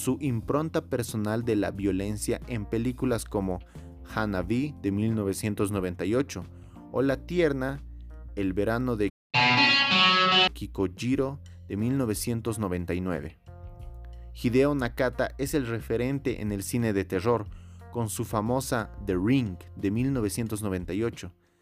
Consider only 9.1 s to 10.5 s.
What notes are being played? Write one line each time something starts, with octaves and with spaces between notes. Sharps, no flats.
B2
C#4
F#3
F#3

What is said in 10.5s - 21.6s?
Kikojiro de 1999. Hideo Nakata es el referente en el cine de terror, con su famosa The Ring de 1998,